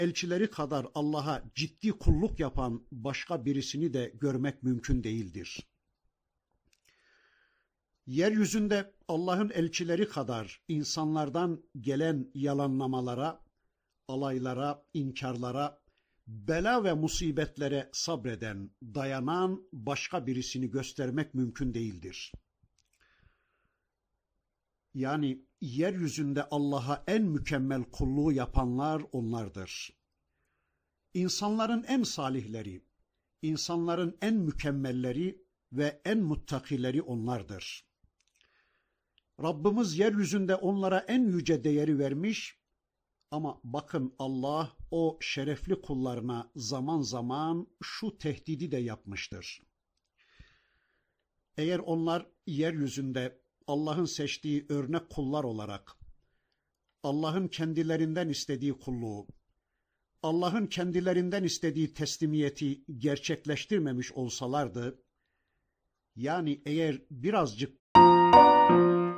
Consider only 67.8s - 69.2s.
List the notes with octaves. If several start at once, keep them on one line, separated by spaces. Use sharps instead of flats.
F3 A#5
B3 D4 A#5
F3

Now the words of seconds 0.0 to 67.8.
elçileri kadar Allah'a ciddi kulluk yapan başka birisini de görmek mümkün değildir. Yeryüzünde Allah'ın elçileri kadar insanlardan gelen yalanlamalara, alaylara, inkarlara, bela ve musibetlere sabreden, dayanan başka birisini göstermek mümkün değildir. Yani yeryüzünde Allah'a en mükemmel kulluğu yapanlar onlardır. İnsanların en salihleri, insanların en mükemmelleri ve en muttakileri onlardır. Rabbimiz yeryüzünde onlara en yüce değeri vermiş ama bakın Allah o şerefli kullarına zaman zaman şu tehdidi de yapmıştır. Eğer onlar yeryüzünde Allah'ın seçtiği örnek kullar olarak Allah'ın kendilerinden istediği kulluğu, Allah'ın kendilerinden istediği teslimiyeti gerçekleştirmemiş olsalardı, yani eğer birazcık